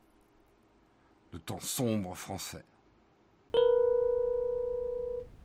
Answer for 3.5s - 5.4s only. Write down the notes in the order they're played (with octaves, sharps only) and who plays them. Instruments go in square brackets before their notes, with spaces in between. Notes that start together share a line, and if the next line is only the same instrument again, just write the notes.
[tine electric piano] A#4 B4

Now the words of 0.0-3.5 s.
le temps sombre français.